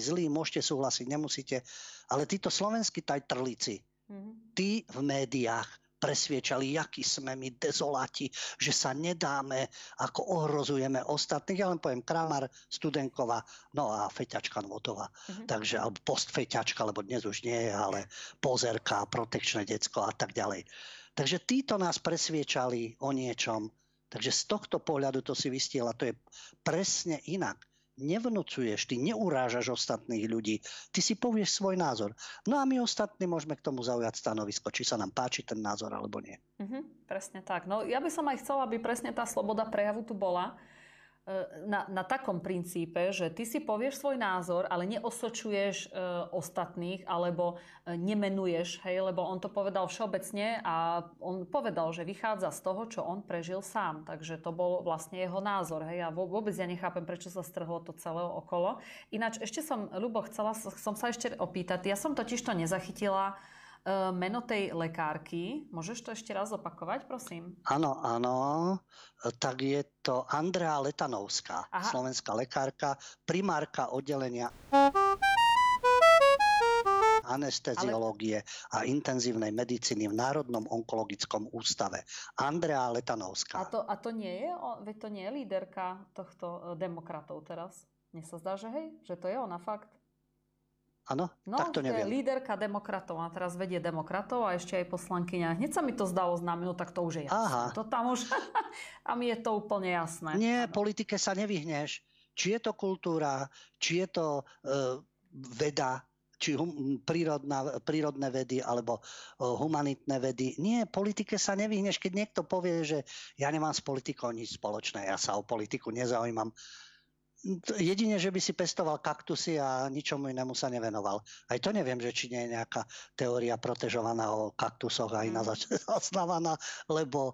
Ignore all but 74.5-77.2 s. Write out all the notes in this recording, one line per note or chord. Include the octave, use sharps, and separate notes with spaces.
C#4
G4
G5
A#5
B5
B4
E5
C#5
G#5
A#4
G4
A4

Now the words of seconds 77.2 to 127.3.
anesteziológie Ale... a intenzívnej medicíny v Národnom onkologickom ústave. Andrea Letanovská. A to, a to nie je, veď to nie je líderka tohto e, demokratov teraz? Mne sa zdá, že hej, že to je ona fakt. Áno? No, tak to neviem. líderka demokratov a teraz vedie demokratov a ešte aj poslankyňa. Hneď sa mi to zdalo znamenú, tak to už je jasné. Aha. To tam už, tam je to úplne jasné. Nie, ano. politike sa nevyhneš. Či je to kultúra, či je to uh, veda, či hum, prírodná, prírodné vedy alebo uh, humanitné vedy. Nie, politike sa nevyhneš, keď niekto povie, že ja nemám s politikou nič spoločné, ja sa o politiku nezaujímam jedine, že by si pestoval kaktusy a ničomu inému sa nevenoval. Aj to neviem, že či nie je nejaká teória protežovaná o kaktusoch aj na mm. zasnávaná, lebo